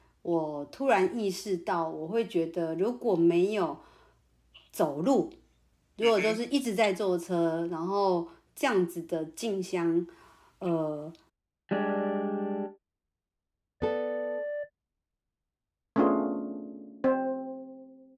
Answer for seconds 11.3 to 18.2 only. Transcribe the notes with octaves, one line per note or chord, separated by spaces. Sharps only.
G3 G#3 D4
B3 A4 D5
A3 B3 C#4 D4 F4 G#4
C4 C5